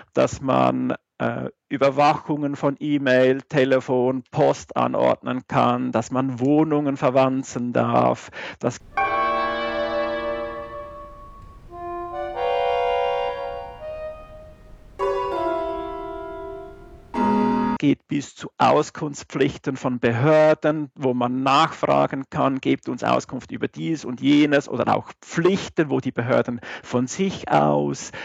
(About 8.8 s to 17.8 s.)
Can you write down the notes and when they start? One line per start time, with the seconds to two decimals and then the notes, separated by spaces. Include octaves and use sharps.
8.97 A#2 E4 D5 G5 C#6
11.70 F4
12.13 D5 F#5
12.35 B4 C#5 F5 G5 A#5
13.81 D#5
14.99 G4 B4 C#5 B5
15.32 E4 F4
17.14 B2 G#3 C#4 A#5